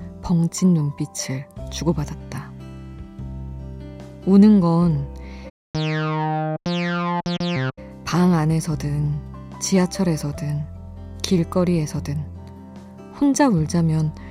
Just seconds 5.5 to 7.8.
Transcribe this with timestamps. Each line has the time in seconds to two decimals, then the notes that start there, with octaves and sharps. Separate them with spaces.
5.75 D#3
6.66 F3
7.26 F3
7.40 F3
7.56 C3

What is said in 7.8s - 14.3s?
방 안에서든 지하철에서든 길거리에서든 혼자 울자면